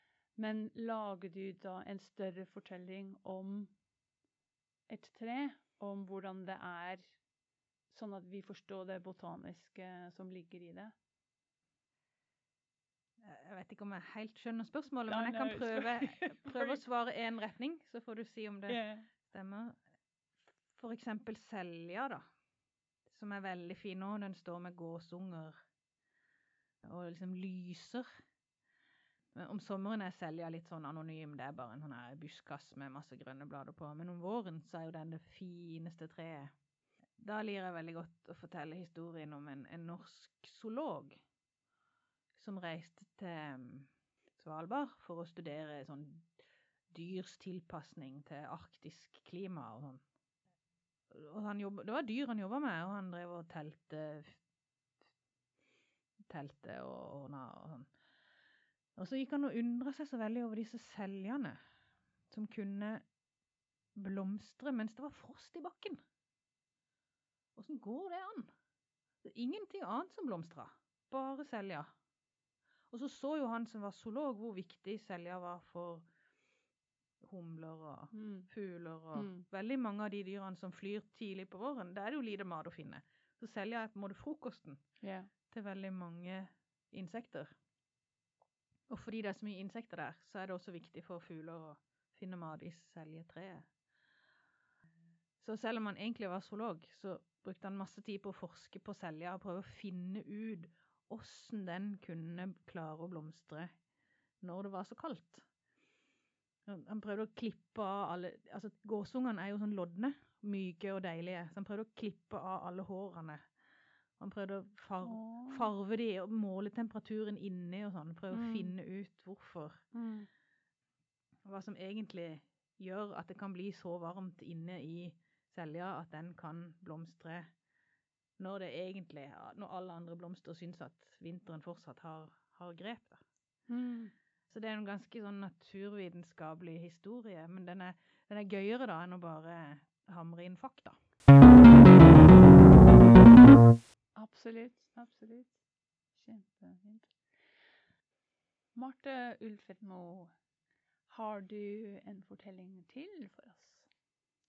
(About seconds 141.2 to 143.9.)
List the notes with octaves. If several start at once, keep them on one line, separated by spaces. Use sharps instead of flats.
C#3
C#2 B3
C#2
A#3
C#3
C#3 F#3
D#2 E3
E1 D#3
E1 F#3
C#3
D#2
B1
A#2
A#2
B1 F#3
B1 A#3
B3
A#2 C#4